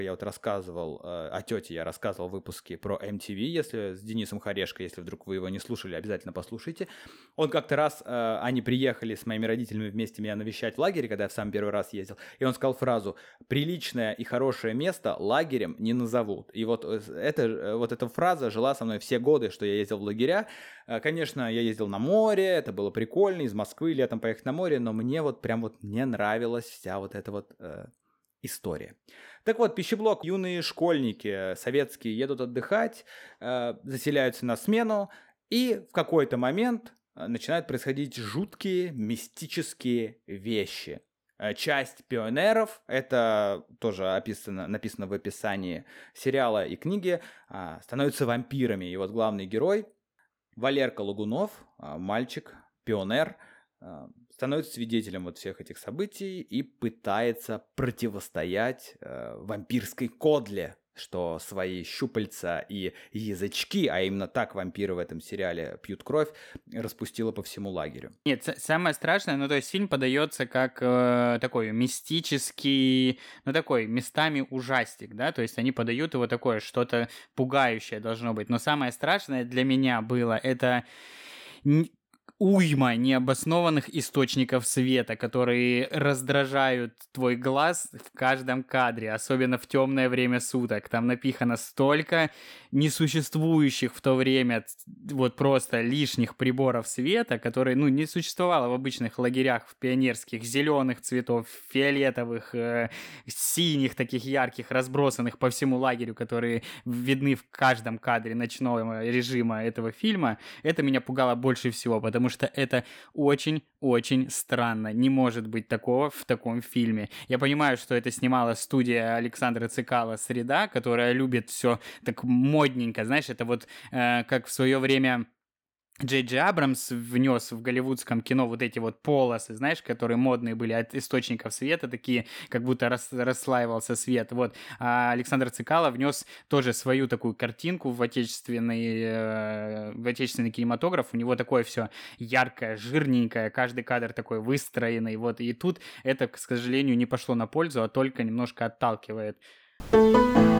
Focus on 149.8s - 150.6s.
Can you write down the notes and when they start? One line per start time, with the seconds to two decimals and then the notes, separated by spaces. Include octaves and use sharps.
149.93 A3 A4
150.14 B3 B4
150.35 A2 E3 A3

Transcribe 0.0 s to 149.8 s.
я вот рассказывал, э, о тете я рассказывал в выпуске про MTV, если с Денисом Харешко, если вдруг вы его не слушали, обязательно послушайте. Он как-то раз, э, они приехали с моими родителями вместе меня навещать в лагере, когда я в самый первый раз ездил, и он сказал фразу «приличное и хорошее место лагерем не назовут». И вот, э, это, вот эта фраза жила со мной все годы, что я ездил в лагеря. Конечно, я ездил на море, это было прикольно, из Москвы летом поехать на море, но мне вот прям вот не нравилась вся вот эта вот э, история. Так вот, пищеблок, юные школьники советские едут отдыхать, э, заселяются на смену, и в какой-то момент э, начинают происходить жуткие мистические вещи. Э, часть пионеров, это тоже описано, написано в описании сериала и книги, э, становятся вампирами. И вот главный герой Валерка Лагунов, мальчик, пионер, а, становится свидетелем вот всех этих событий и пытается противостоять э, вампирской кодле, что свои щупальца и язычки, а именно так вампиры в этом сериале пьют кровь, распустила по всему лагерю. Нет, самое страшное, ну то есть фильм подается как э, такой мистический, ну такой местами ужастик, да, то есть они подают его такое, что-то пугающее должно быть. Но самое страшное для меня было это уйма необоснованных источников света, которые раздражают твой глаз в каждом кадре, особенно в темное время суток. Там напихано столько несуществующих в то время вот просто лишних приборов света, которые, ну, не существовало в обычных лагерях в пионерских, зеленых цветов, фиолетовых, э, синих, таких ярких, разбросанных по всему лагерю, которые видны в каждом кадре ночного режима этого фильма. Это меня пугало больше всего, потому что это очень-очень странно. Не может быть такого в таком фильме. Я понимаю, что это снимала студия Александра Цикала «Среда», которая любит все так модненько, знаешь, это вот э, как в свое время Джей Джей Абрамс внес в голливудском кино вот эти вот полосы, знаешь, которые модные были от источников света, такие, как будто рас, расслаивался свет. Вот. А Александр Цикало внес тоже свою такую картинку в отечественный, э, в отечественный кинематограф. У него такое все яркое, жирненькое, каждый кадр такой выстроенный. Вот. И тут это, к сожалению, не пошло на пользу, а только немножко отталкивает.